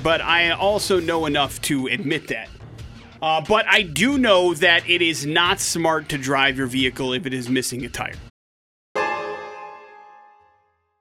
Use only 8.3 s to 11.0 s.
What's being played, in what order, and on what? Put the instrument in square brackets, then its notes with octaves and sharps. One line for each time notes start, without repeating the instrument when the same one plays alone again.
[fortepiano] G#4 C5 D5 G#5 A5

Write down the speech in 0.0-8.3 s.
But I also know enough to admit that. Uh, but I do know that it is not smart to drive your vehicle if it is missing a tire.